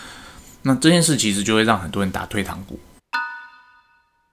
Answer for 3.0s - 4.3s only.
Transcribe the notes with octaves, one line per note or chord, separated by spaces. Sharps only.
A#5 B5 D#6 F#6 A6